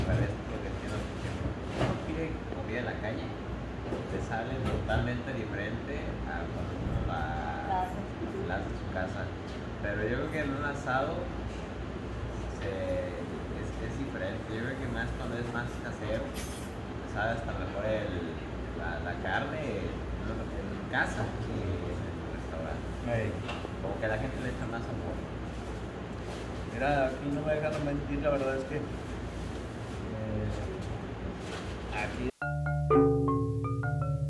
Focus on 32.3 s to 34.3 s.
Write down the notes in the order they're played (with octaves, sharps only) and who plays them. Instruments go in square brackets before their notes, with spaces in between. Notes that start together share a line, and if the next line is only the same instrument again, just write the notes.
[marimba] D2 D3
D2 D3
[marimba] B2 [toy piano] C#4 F#4 A4
[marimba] A2
B2
D2 D3
C#3